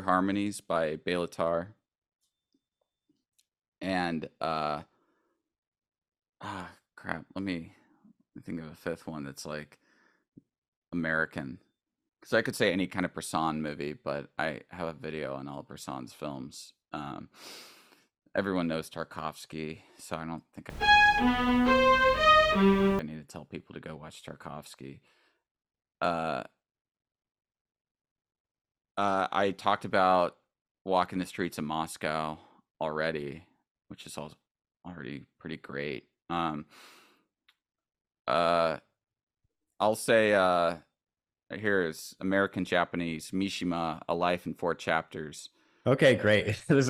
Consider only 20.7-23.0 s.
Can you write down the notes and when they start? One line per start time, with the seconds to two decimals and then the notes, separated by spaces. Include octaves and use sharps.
20.83 G#5
21.22 B3
21.65 C5
22.18 D#5
22.55 G3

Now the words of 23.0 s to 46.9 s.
I need to tell people to go watch Tarkovsky. Uh, uh, I talked about walking the streets of Moscow already, which is already pretty great. Um, uh, I'll say uh, here is American Japanese Mishima: A Life in Four Chapters. Okay, great. There's